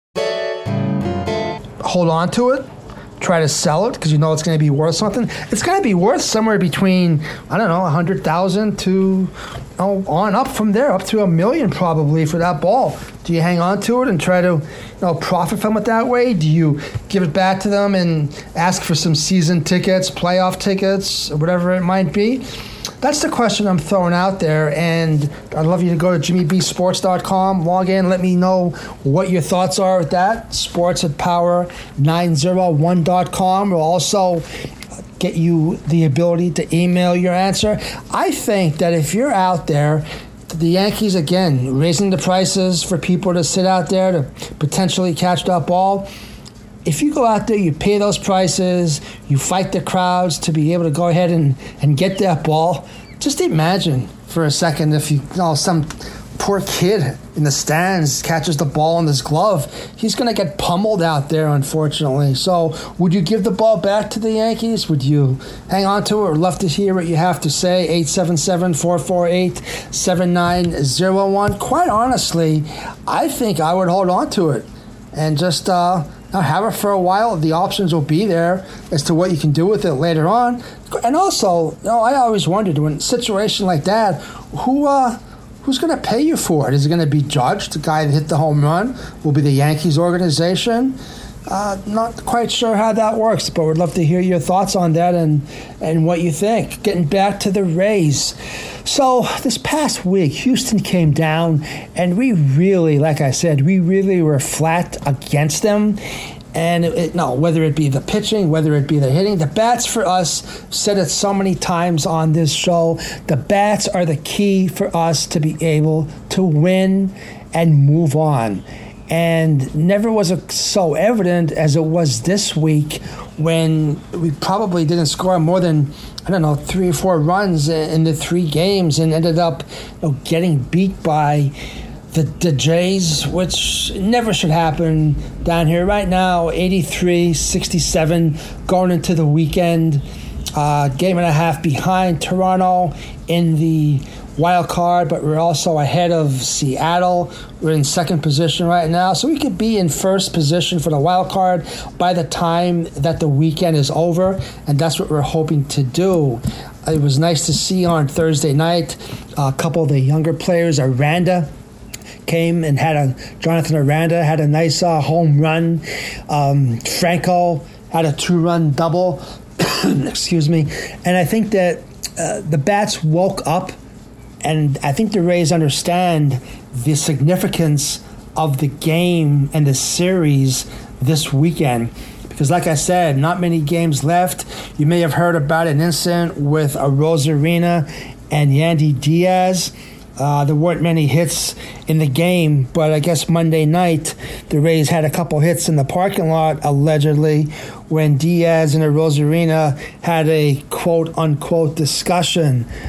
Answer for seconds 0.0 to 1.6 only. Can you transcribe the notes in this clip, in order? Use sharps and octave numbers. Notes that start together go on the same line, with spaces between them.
F#4 G#4 A4 C#5 D5 E5
A2 C#3 G3
F#2 B2 F4
E2 D3 G#3 F4 A4 E5